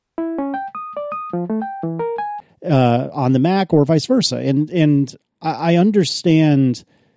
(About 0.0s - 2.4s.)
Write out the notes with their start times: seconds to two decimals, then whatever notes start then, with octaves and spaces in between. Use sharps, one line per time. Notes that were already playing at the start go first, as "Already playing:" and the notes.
0.18 E4
0.38 C#4
0.54 G5
0.75 D#6
0.97 D5
1.12 D#6
1.33 F3
1.50 A3
1.62 G5
1.83 E3
1.99 A#4
2.18 G#5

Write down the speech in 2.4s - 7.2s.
uh, on the mac or vice versa. And and i, I understand